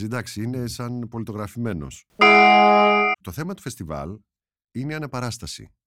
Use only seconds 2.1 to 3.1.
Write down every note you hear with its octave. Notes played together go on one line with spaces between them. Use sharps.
G#3 E4 G#4 F#5 D#6 C7 D7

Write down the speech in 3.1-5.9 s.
Το θέμα του φεστιβάλ είναι η αναπαράσταση.